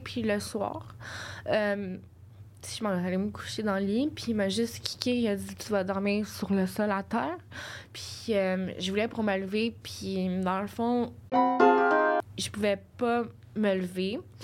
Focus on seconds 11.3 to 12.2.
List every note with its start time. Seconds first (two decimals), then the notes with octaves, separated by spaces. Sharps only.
11.32 C4 F#5 B5
11.60 C4 F4 G#4 A5
11.78 G4
11.91 D#4